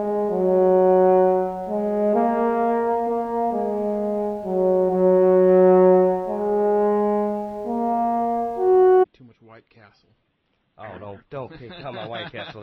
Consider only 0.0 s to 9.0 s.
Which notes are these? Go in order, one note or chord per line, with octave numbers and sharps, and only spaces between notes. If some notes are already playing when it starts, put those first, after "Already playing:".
Already playing: G#3
F#3
G#3
A#3
A#3
G#3
F#3
F#3
G#3
A#3
F#4